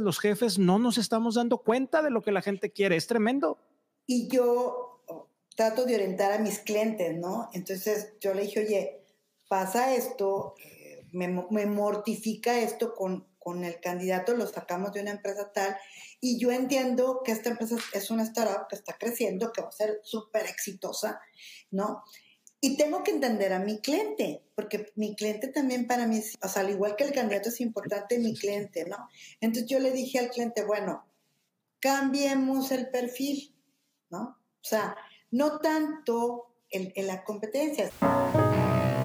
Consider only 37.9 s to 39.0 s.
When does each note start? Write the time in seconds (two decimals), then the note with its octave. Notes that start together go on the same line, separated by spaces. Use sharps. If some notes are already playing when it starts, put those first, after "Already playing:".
38.02 B1 F#2
38.34 G#1 G#2 B2 D#4 G#4
38.52 C2 F#2